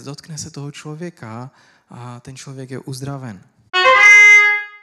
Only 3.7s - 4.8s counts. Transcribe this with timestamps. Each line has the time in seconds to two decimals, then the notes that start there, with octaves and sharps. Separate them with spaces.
3.74 F#4
3.84 C5
3.94 G#4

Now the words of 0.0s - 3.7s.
Dotkne se toho člověka a ten člověk je uzdraven.